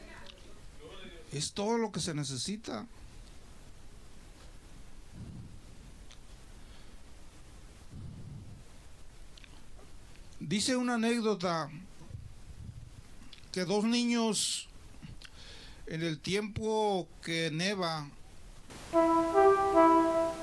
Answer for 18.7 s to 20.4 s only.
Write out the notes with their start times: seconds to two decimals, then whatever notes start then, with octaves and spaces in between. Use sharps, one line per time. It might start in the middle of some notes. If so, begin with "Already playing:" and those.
18.94 E4
19.35 G4
19.75 E4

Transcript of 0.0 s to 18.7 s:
Es todo lo que se necesita. Dice una anécdota que dos niños en el tiempo que neva